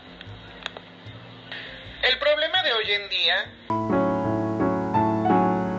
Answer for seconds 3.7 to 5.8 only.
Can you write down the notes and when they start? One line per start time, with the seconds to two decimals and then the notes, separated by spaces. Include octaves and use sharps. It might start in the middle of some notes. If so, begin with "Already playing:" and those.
Already playing: A2 B5
3.90 F#3 C#4
4.24 A2
4.60 F#3 C#4
4.94 A2 A5
5.25 F#5
5.29 F#3 C#4 G#5